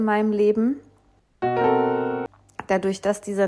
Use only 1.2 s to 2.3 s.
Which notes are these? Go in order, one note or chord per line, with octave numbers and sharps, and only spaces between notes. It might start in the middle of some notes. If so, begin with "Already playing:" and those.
B2 F#4
A#4
C4 A4